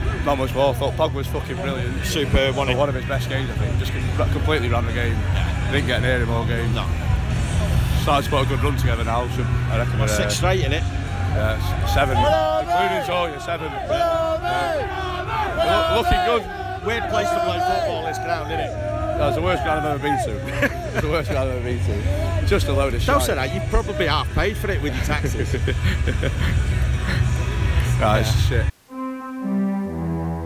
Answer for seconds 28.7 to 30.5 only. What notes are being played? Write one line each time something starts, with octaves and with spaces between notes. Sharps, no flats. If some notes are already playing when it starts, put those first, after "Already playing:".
C4
G3
E2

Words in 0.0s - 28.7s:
Not much more. Thought Pogba was fucking brilliant. Superb, wasn't? One of his best games, I think. Just completely ran the game. Didn't get near him all game. No. Started to put a good run together now. So I reckon. We're, six uh, straight in it. Uh, yeah, seven. Including Zorya, seven. Look- looking good. Weird place to play football, this ground, isn't it? That's the worst ground I've ever been to. it's the worst ground I've ever been to. Just a load of shit. Don't say that. You've probably half paid for it with your taxes. Right, ah, it's shit.